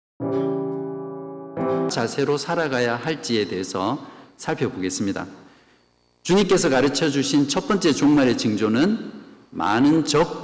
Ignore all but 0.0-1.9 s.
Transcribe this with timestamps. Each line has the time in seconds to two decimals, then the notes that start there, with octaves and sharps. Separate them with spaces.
0.20 C#3 E3 G3
1.57 E3 G3 C4